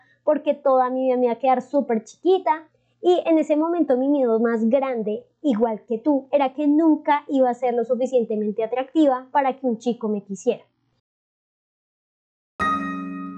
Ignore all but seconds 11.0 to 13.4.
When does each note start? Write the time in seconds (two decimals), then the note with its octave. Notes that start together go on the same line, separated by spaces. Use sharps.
12.60 F#3 G#3 C#4 D#6 A#6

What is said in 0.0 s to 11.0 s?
porque toda mi vida me iba a quedar súper chiquita, y en ese momento mi miedo más grande, igual que tú, era que nunca iba a ser lo suficientemente atractiva para que un chico me quisiera.